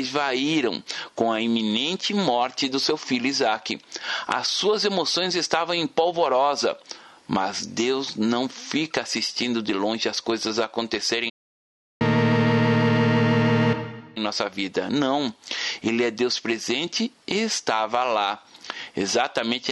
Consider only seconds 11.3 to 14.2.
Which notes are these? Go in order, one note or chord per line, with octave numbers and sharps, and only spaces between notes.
A#2 D#3 A3 A#3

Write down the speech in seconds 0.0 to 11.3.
esvaíram com a iminente morte do seu filho Isaque. As suas emoções estavam em polvorosa, mas Deus não fica assistindo de longe as coisas acontecerem